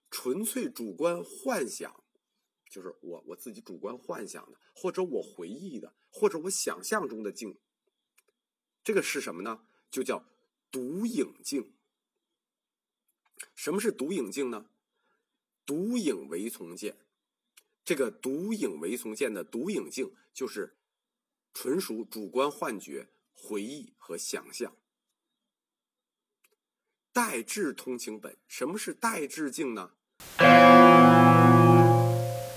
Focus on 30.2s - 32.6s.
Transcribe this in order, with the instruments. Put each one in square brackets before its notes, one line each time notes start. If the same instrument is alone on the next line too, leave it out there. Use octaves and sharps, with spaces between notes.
[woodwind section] A#2 [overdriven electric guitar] E3 [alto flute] B3 [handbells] C5 C#5 F5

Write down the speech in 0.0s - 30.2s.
纯粹主观幻想，就是我我自己主观幻想的，或者我回忆的，或者我想象中的境。这个是什么呢？就叫独影境。什么是独影镜呢？独影为从见。这个独影为从见的独影镜，就是纯属主观幻觉、回忆和想象。代质通情本。什么是代质境呢？